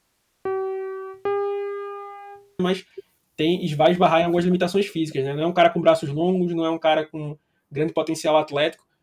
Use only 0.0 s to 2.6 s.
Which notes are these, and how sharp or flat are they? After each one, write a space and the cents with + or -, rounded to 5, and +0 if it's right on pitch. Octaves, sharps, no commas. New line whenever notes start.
G4 -45
G4 +45